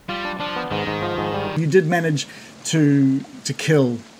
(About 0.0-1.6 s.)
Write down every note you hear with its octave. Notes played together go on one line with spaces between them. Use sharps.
G3 F4
D4
F3 D4
B3
G#2 D#3
G#2
F3
G#2
G3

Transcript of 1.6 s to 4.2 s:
you did manage to to kill